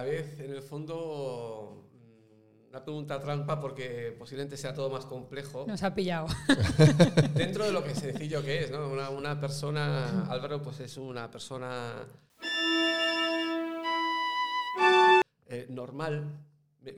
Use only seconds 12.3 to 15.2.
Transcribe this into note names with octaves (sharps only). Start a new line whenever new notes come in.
E4 A6 F7
B5
F#4 A5 D6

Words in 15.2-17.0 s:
eh, normal. Me,